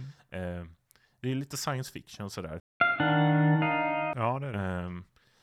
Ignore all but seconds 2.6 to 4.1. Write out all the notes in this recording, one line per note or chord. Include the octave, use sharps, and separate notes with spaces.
F5
D#3 D4 F#5
D#4 F5